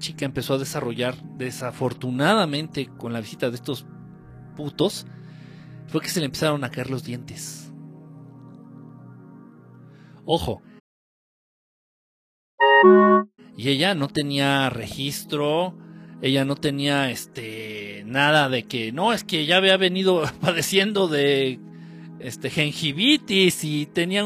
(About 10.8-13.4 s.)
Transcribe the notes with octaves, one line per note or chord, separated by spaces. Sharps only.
G#4 C#5 A#5
G#3 F#4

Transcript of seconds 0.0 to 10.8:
chica empezó a desarrollar, desafortunadamente con la visita de estos putos, fue que se le empezaron a caer los dientes. Ojo,